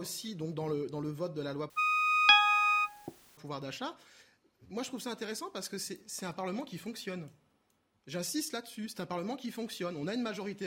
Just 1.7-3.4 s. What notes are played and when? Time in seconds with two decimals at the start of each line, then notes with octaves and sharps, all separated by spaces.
1.77 D#6
2.29 G#5